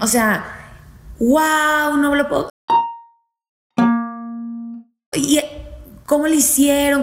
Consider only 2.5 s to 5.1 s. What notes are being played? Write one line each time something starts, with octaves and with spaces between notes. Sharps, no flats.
A#5
A#3